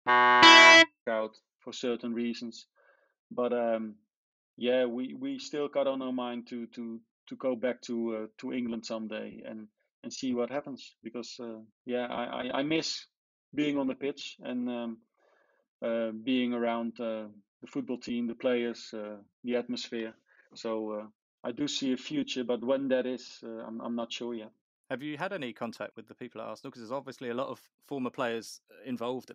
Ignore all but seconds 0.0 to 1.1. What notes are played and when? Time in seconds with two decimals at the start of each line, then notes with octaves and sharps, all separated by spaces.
0.08 B2
0.43 E4